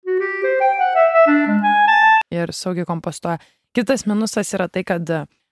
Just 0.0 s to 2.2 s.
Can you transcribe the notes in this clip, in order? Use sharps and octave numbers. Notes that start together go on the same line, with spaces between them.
F#4
G4
C5
G5
F#5
E5
E5
D4
G#3
G#5
A5